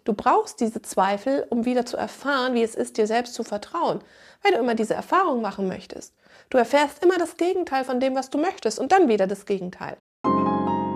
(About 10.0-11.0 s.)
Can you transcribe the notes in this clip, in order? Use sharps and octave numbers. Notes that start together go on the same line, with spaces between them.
F#2 C#3 G#3 C4 D#4 C6
G#5
A#5